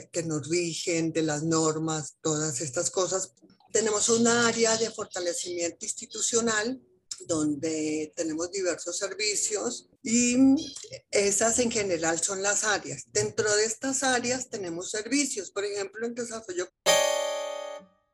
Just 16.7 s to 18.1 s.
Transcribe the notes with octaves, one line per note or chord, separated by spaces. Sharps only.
D4 G#4 C#5 D#5 G5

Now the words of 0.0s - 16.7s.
que nos rigen, de las normas, todas estas cosas. Tenemos un área de fortalecimiento institucional donde tenemos diversos servicios y esas en general son las áreas. Dentro de estas áreas tenemos servicios. Por ejemplo, en desarrollo